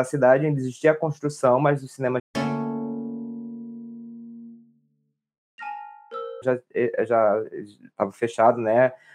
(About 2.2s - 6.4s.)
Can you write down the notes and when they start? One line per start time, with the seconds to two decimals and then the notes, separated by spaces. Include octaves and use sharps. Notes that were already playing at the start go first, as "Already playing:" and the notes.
2.35 D3 A3 A#3 C#4 F4
5.58 G#5 A5 F6 A#6 F7
6.11 A#4 C5 E6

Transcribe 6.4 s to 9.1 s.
já eh, já estava fechado, né?